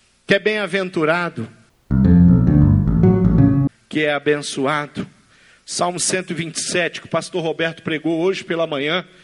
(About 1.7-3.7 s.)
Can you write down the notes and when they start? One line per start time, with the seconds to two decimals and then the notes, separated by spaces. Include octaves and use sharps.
1.91 C2
2.05 F2
2.28 B1
2.47 D2
2.62 G1
2.87 A1
3.03 F#3
3.25 A1
3.38 C#3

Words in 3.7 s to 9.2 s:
que é abençoado. Salmo 127, que o pastor Roberto pregou hoje pela manhã.